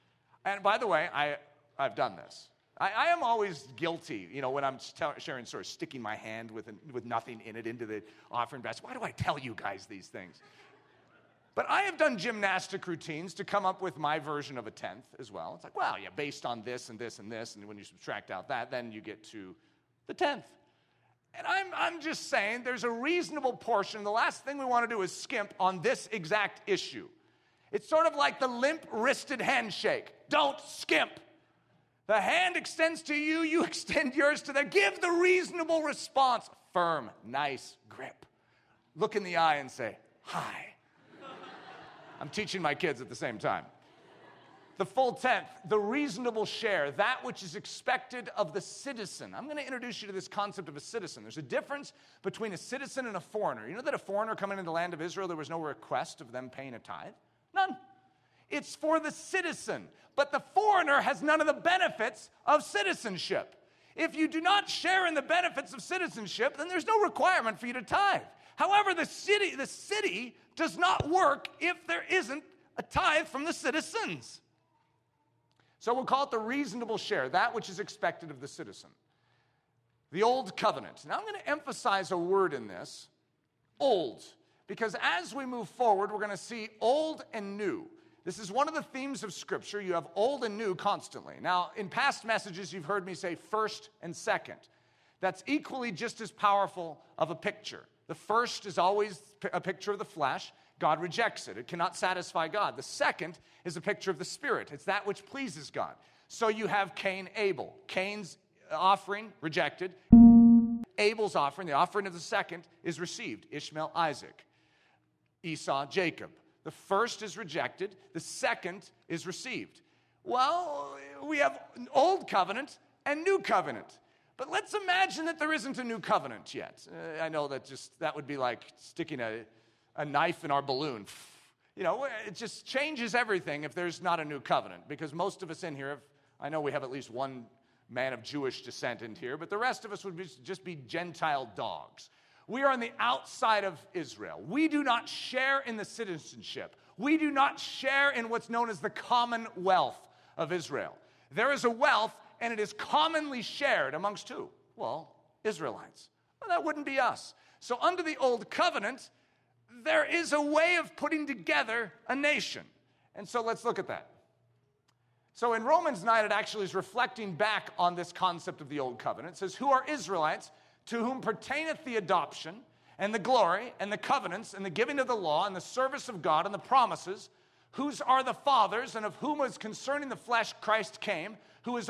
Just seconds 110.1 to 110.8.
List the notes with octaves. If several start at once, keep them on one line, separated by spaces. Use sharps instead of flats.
A#3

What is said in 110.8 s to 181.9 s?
Abel's offering, the offering of the second, is received. Ishmael, Isaac. Esau, Jacob. The first is rejected, the second is received. Well, we have old covenant and new covenant. But let's imagine that there isn't a new covenant yet. Uh, I know that just that would be like sticking a, a knife in our balloon. You know, it just changes everything if there's not a new covenant because most of us in here, have, I know we have at least one man of Jewish descent in here, but the rest of us would be, just be Gentile dogs. We are on the outside of Israel. We do not share in the citizenship. We do not share in what's known as the commonwealth of Israel. There is a wealth, and it is commonly shared amongst who? Well, Israelites. Well, that wouldn't be us. So, under the old covenant, there is a way of putting together a nation. And so, let's look at that. So, in Romans 9, it actually is reflecting back on this concept of the old covenant. It says, Who are Israelites? To whom pertaineth the adoption and the glory and the covenants and the giving of the law and the service of God and the promises, whose are the fathers and of whom was concerning the flesh Christ came, who is